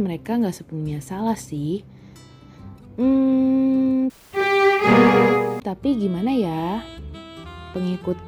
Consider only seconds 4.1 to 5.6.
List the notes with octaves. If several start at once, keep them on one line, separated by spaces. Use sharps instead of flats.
G4
B2 G3 A#3 G#4